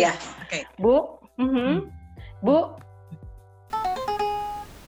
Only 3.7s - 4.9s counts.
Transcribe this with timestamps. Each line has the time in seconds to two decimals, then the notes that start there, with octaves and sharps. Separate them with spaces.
3.73 A4
3.84 F#4
3.96 C5
4.08 G#4
4.19 G#4